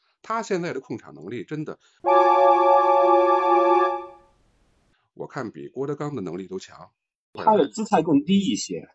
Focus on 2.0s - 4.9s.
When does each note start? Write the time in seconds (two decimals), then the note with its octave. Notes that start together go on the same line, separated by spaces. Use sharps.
2.04 F4 F#4 C#5 G#5 A5 D6